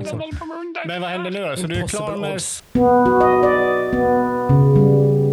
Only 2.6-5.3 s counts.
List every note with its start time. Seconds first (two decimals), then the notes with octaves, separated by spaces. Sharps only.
2.75 B3
3.06 F#4
3.21 D#5
3.43 D5
3.93 B3
4.49 C#3
4.76 G3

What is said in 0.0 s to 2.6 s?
Liksom. Men vad händer nu då? Så du är klar med